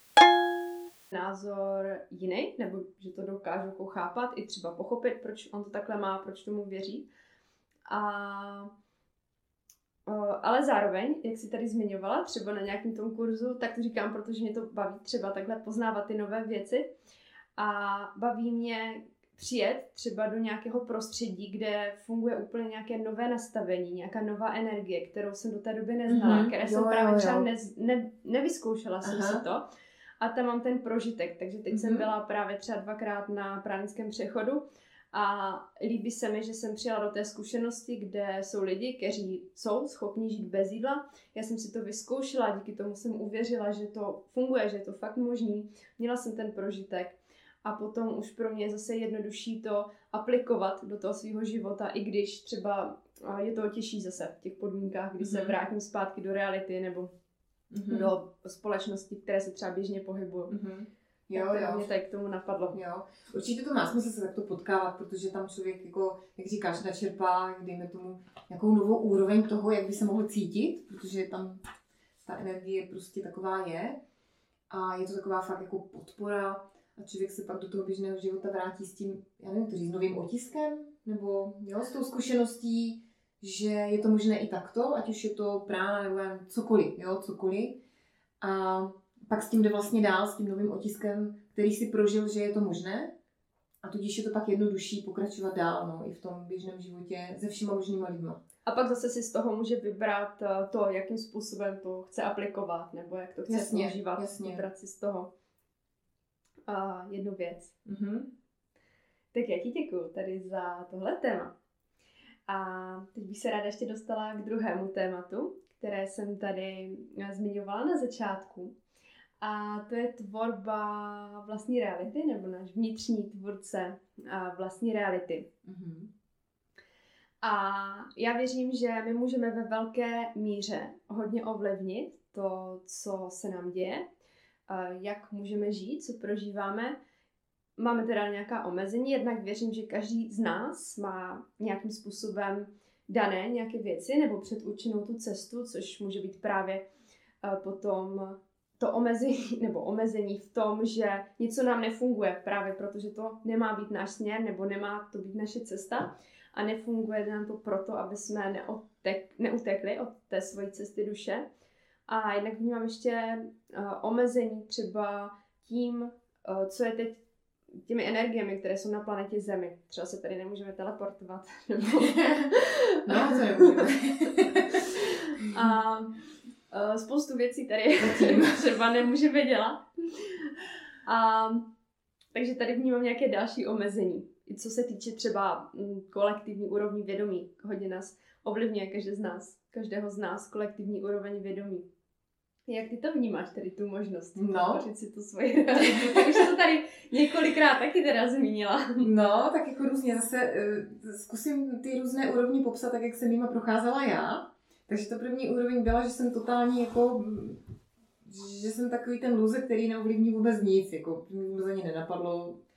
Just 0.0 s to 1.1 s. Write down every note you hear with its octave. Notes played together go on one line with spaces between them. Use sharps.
F4 G#5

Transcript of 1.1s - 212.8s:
názor jiný, nebo že to dokážu jako chápat, i třeba pochopit, proč on to takhle má, proč tomu věří. A ale zároveň, jak si tady zmiňovala, třeba na nějakém tom kurzu, tak to říkám, protože mě to baví třeba takhle poznávat ty nové věci. A baví mě přijet třeba do nějakého prostředí, kde funguje úplně nějaké nové nastavení, nějaká nová energie, kterou jsem do té doby neznala, mm-hmm. které jo, jsem právě jo, třeba ne, ne, nevyzkoušela jsem si to. A tam mám ten prožitek, takže teď mm-hmm. jsem mhm. byla právě třeba dvakrát na pránickém přechodu a líbí se mi, že jsem přijela do té zkušenosti, kde jsou lidi, kteří jsou schopni žít bez jídla. Já jsem si to vyzkoušela, díky tomu jsem uvěřila, že to funguje, že je to fakt možný. Měla jsem ten prožitek a potom už pro mě je zase jednodušší to aplikovat do toho svého života, i když třeba je to těžší zase v těch podmínkách, kdy mm-hmm. se mhm. vrátím zpátky do reality nebo mm-hmm. do společnosti, které se třeba běžně pohybují. Mm-hmm. Jo, tak jo. Mě tady k tomu napadlo. Jo. Určitě to má smysl se takto potkávat, protože tam člověk, jako, jak říkáš, načerpá, dejme tomu, nějakou novou úroveň toho, jak by se mohl cítit, protože tam ta energie prostě taková je. A je to taková fakt jako podpora a člověk se pak do toho běžného života vrátí s tím, já nevím, to říct, novým otiskem, nebo jo, s tou zkušeností, že je to možné i takto, ať už je to prána nebo cokoliv, jo, cokoliv. A pak s tím jde vlastně dál, s tím novým otiskem, který si prožil, že je to možné. A tudíž je to pak jednodušší pokračovat dál no, i v tom běžném životě se všema možnýma lidma. A pak zase si z toho může vybrat eh, to, jakým způsobem to chce aplikovat, nebo jak to chce jasně, používat, jasně. vybrat si z toho a jednu věc. Mm-hmm. Tak já ti děkuji tady za tohle téma. A teď bych se ráda ještě dostala k druhému tématu, které jsem tady eh, zmiňovala na začátku. A to je tvorba vlastní reality, nebo náš vnitřní tvůrce vlastní reality. Mm-hmm. A já věřím, že my můžeme ve velké míře hodně ovlivnit to, co se nám děje, jak můžeme žít, co prožíváme. Máme teda nějaká omezení, jednak věřím, že každý z nás má nějakým způsobem dané nějaké věci nebo předurčenou tu cestu, což může být právě potom to omezení, nebo omezení v tom, že něco nám nefunguje právě protože to nemá být náš směr nebo nemá to být naše cesta a nefunguje nám to proto, aby jsme neotek, neutekli od té svojí cesty duše. A jednak vnímám ještě uh, omezení třeba tím, uh, co je teď těmi energiemi, které jsou na planetě Zemi. Třeba se tady nemůžeme teleportovat. Nebo... no, to nemůžeme. a uh, spoustu věcí tady třeba nemůžeme dělat. A, takže tady vnímám nějaké další omezení. I co se týče třeba mm, kolektivní úrovní vědomí. Hodně nás ovlivňuje každý z nás, každého z nás kolektivní úroveň vědomí. Jak ty to vnímáš, tady tu možnost no. si tu svoji realitu? Tak už to tady několikrát taky teda zmínila. No, tak jako různě. Zase uh, zkusím ty různé úrovni popsat, tak jak jsem jima procházela já. Takže to první úroveň byla, že jsem totální jako že jsem takový ten loser, který neovlivní vůbec nic, jako mi vůbec ani nenapadlo,